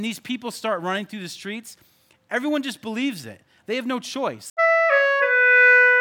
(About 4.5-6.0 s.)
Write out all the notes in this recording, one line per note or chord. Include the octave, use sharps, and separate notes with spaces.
E5
C#5
B4